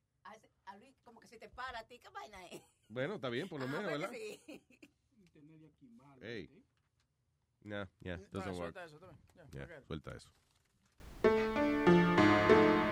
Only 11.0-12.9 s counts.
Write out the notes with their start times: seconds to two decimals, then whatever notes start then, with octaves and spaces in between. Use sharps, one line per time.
11.24 A3
11.56 D4
11.87 F3
12.18 G#2
12.49 A3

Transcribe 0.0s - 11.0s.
A, ese- a Luis como que se te para a ti, ¿qué vaina es? Bueno, está bien, por lo Ah, menos, ¿verdad? sí. Hey. Nah, yeah, doesn't work. suelta eso Yeah, suelta eso.